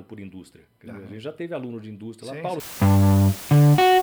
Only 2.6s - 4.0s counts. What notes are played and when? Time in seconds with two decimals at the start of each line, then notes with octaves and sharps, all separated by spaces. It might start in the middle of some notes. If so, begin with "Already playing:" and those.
2.82 G2
3.51 D3
3.78 F#4